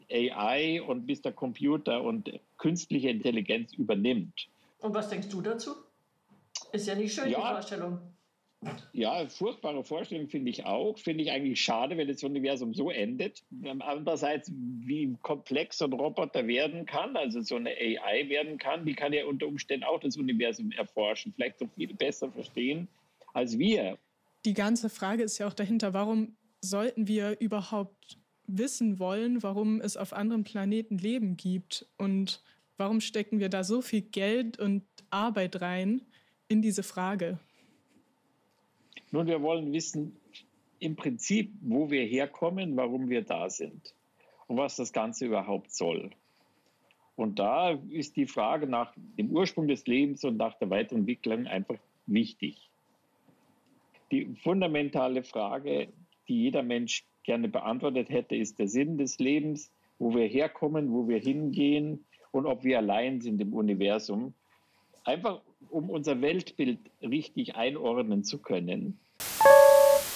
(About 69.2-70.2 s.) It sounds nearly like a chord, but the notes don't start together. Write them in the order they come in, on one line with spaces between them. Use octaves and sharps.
A5 C#5 D5